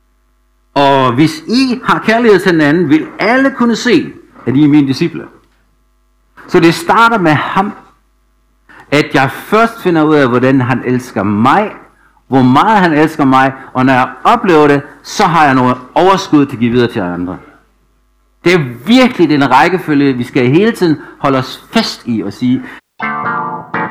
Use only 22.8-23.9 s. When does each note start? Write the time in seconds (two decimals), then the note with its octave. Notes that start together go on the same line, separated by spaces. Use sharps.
22.99 D3 A3 C5 F5 F#5 A5
23.25 B2 D3 F3 A#3
23.74 B2 D#3 F3 A3 C#4 A#4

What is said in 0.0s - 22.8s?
Og hvis I har kærlighed til hinanden, vil alle kunne se, at I er mine disciple. Så det starter med ham. At jeg først finder ud af, hvordan han elsker mig, hvor meget han elsker mig, og når jeg oplever det, så har jeg noget overskud til at give videre til andre. Det er virkelig den rækkefølge, vi skal hele tiden holde os fast i og sige,